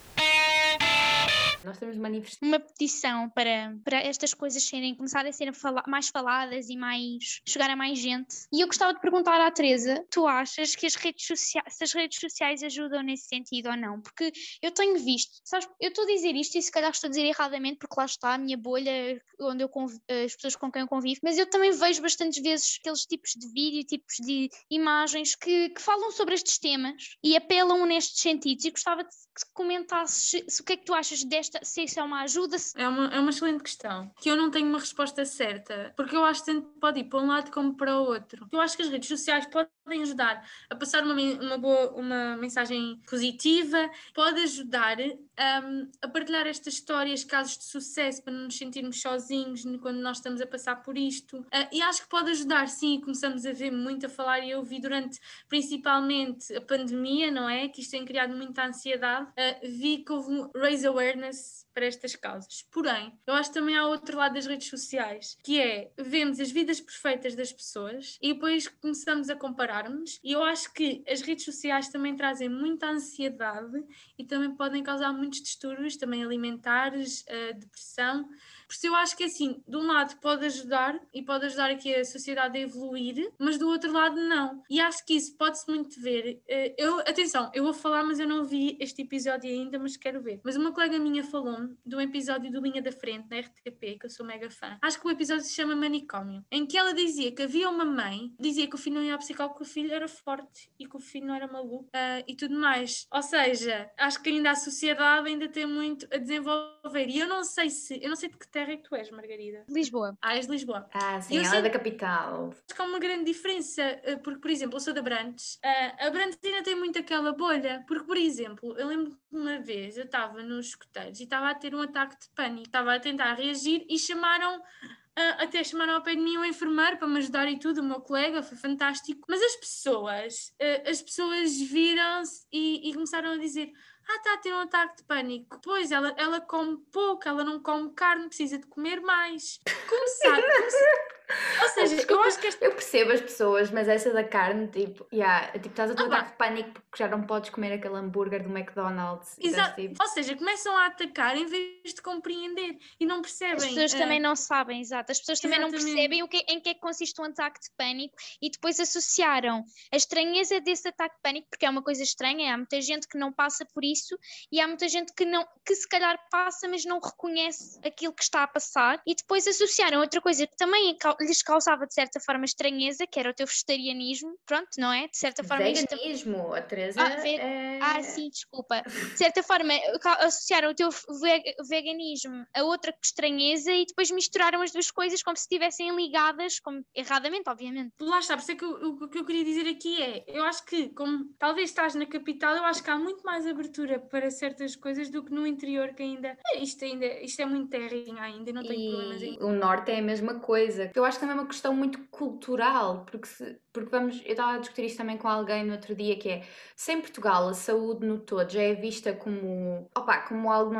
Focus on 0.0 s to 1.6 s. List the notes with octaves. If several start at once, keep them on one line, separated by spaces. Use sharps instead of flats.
D#4
D4 E4
D5 D#5